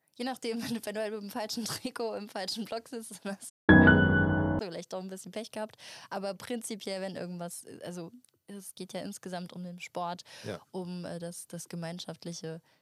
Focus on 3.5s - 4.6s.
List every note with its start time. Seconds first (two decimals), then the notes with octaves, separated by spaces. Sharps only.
3.69 G#1 F#2 D#3 B3 D#4 G#6
3.87 F#6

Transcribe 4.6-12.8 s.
du vielleicht doch ein bisschen Pech gehabt. Aber prinzipiell, wenn irgendwas, also es geht ja insgesamt um den Sport, ja. um äh, das, das gemeinschaftliche